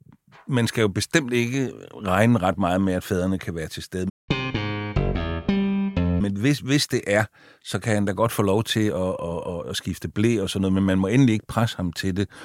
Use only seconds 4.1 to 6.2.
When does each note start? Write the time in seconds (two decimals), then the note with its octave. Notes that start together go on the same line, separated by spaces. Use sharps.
4.30 C3
4.54 G#2
4.96 F#1
5.15 E2
5.49 G3
5.96 F2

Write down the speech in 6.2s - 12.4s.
Men hvis, hvis det er, så kan han da godt få lov til at, at, at, at skifte blæ og sådan noget, men man må endelig ikke presse ham til det,